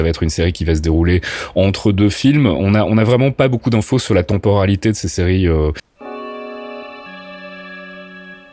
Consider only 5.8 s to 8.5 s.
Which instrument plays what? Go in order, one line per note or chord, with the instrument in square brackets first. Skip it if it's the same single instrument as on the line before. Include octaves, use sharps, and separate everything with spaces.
[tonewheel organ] B3 G#4 D#5 [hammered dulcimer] C#4 F#4 [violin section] D5 E6
[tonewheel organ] F#3 G#6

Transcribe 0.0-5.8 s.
va être une série qui va se dérouler entre deux films. On a on a vraiment pas beaucoup d'infos sur la temporalité de ces séries